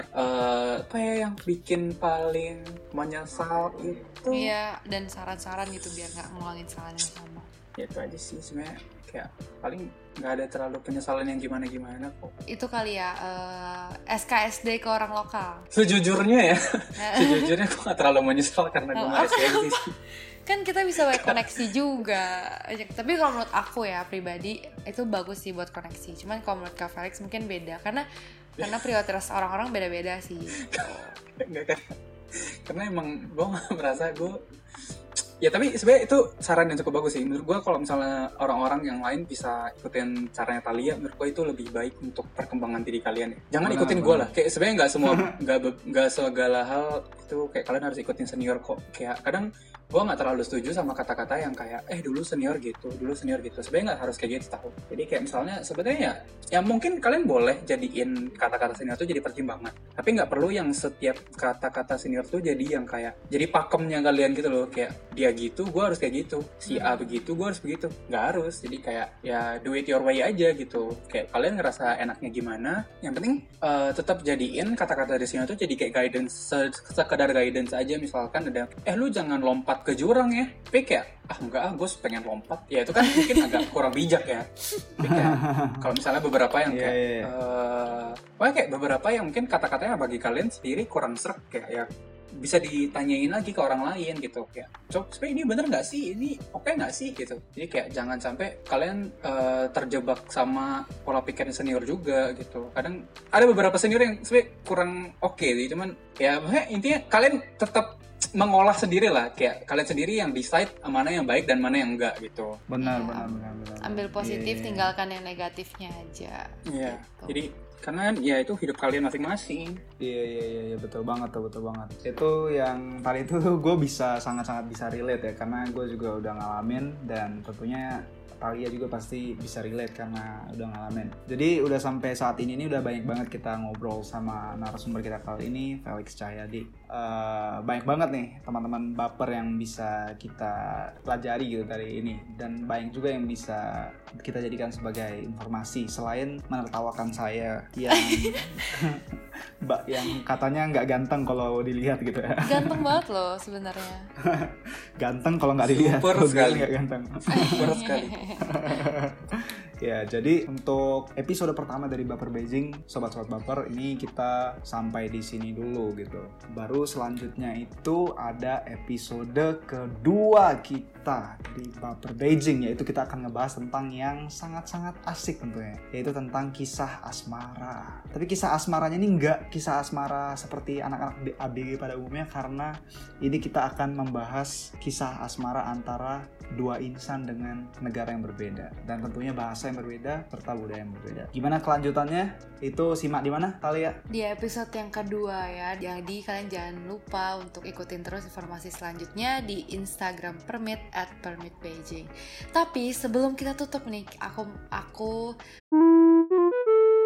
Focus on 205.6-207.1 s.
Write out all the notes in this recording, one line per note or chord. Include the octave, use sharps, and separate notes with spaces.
D#4
E4
F#4
F4
B4
A4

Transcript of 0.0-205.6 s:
Eh, apa ya yang bikin paling menyesal itu? Iya, dan saran-saran gitu biar nggak ngulangin kesalahan yang sama. Ya itu aja sih sebenarnya kayak paling nggak ada terlalu penyesalan yang gimana-gimana kok. Itu kali ya eh, SKSD ke orang lokal. Sejujurnya ya, sejujurnya aku nggak terlalu menyesal karena gue nggak SKSD sih. kan kita bisa banyak koneksi juga tapi kalau menurut aku ya pribadi itu bagus sih buat koneksi cuman kalau menurut Kak Felix mungkin beda karena karena prioritas orang-orang beda-beda sih kan? Karena emang gue merasa gue Ya tapi sebenarnya itu saran yang cukup bagus sih. Menurut gue kalau misalnya orang-orang yang lain bisa ikutin caranya Talia, menurut gue itu lebih baik untuk perkembangan diri kalian. ya. Jangan Benar, ikutin gue lah. Kayak sebenarnya nggak semua nggak segala hal itu kayak kalian harus ikutin senior kok. Kayak kadang gue nggak terlalu setuju sama kata-kata yang kayak eh dulu senior gitu, dulu senior gitu. Sebenarnya nggak harus kayak gitu tahu. Jadi kayak misalnya sebenarnya ya, ya mungkin kalian boleh jadiin kata-kata senior itu jadi pertimbangan. Tapi nggak perlu yang setiap kata-kata senior tuh jadi yang kayak jadi pakemnya kalian gitu loh. Kayak dia gitu, gue harus kayak gitu. Si A begitu, gue harus begitu. Nggak harus. Jadi kayak ya do it your way aja gitu. Kayak kalian ngerasa enaknya gimana. Yang penting eh, tetap jadiin kata-kata dari senior tuh jadi kayak guidance, se- sekedar guidance aja. Misalkan ada, eh lu jangan lompat ke jurang ya. Tapi kayak, ah enggak ah, gue pengen lompat. Ya itu kan mungkin agak kurang bijak ya. Kalau misalnya beberapa yang Iya, kayak iya. eh pokoknya kayak beberapa yang mungkin kata-katanya bagi kalian sendiri kurang serak kayak ya bisa ditanyain lagi ke orang lain gitu kayak cok sebenarnya ini bener nggak sih ini oke nggak sih gitu jadi kayak jangan sampai kalian eh, terjebak sama pola pikir senior juga gitu kadang ada beberapa senior yang sebenarnya kurang oke sih cuman ya intinya kalian tetap mengolah sendiri lah kayak kalian sendiri yang decide mana yang baik dan mana yang enggak gitu Benar, Iya. benar, benar, benar. ambil positif Iya. tinggalkan yang negatifnya aja Iya, Gitu. jadi karena ya itu hidup kalian masing-masing Iya iya iya iya, betul banget tuh betul banget. Itu yang tadi itu gue bisa sangat-sangat bisa relate ya karena gue juga udah ngalamin dan tentunya Talia juga pasti bisa relate karena udah ngalamin. Jadi udah sampai saat ini ini udah banyak banget kita ngobrol sama narasumber kita kali ini Felix Cahyadi. Eh, banyak banget nih teman-teman baper yang bisa kita pelajari gitu dari ini dan banyak juga yang bisa kita jadikan sebagai informasi selain menertawakan saya yang Mbak yang katanya nggak ganteng kalau dilihat gitu ya. ganteng banget loh sebenarnya Ganteng kalau nggak dilihat. Super sekali. nggak ganteng. Super sekali ya, jadi untuk episode pertama dari Baper Beijing, sobat-sobat Baper ini kita sampai di sini dulu gitu. Baru selanjutnya itu ada episode kedua kita di Baper Beijing yaitu kita akan ngebahas tentang yang sangat-sangat asik tentunya, yaitu tentang kisah asmara. Tapi kisah asmaranya ini nggak kisah asmara seperti anak-anak ABG pada umumnya karena ini kita akan membahas kisah asmara antara dua insan dengan negara yang berbeda dan tentunya bahasa yang berbeda serta budaya yang berbeda. Gimana kelanjutannya? Itu simak di mana, Talia? di episode yang kedua ya jadi kalian jangan lupa untuk ikutin terus informasi selanjutnya di Instagram permit at permit Beijing tapi sebelum kita tutup nih aku aku